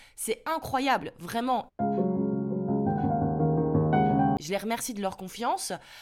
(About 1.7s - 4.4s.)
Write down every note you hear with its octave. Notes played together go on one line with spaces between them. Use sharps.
C#2 F5
F#3
C#2
C#3
F#3
C#2
D#2 G5
F#5
D#2
F5
D#2 F#5
D#3 F5
D#3
D#2
C#2 F#5
C#3
G5